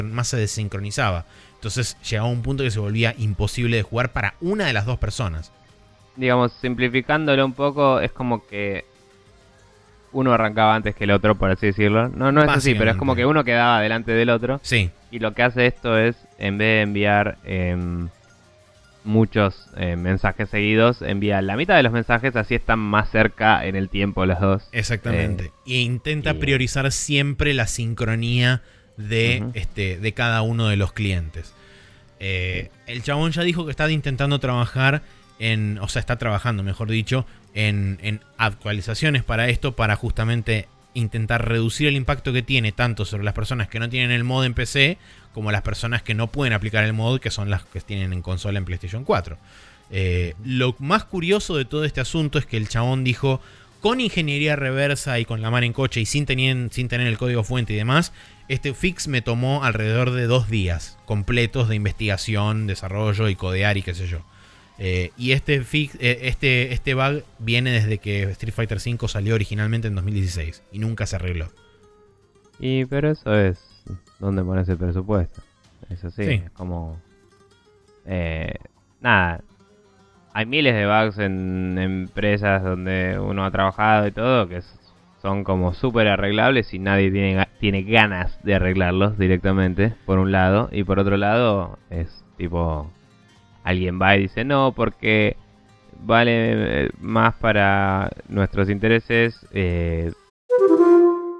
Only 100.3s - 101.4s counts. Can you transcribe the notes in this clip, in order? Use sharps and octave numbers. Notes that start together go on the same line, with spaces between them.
B4
G4
E4
F4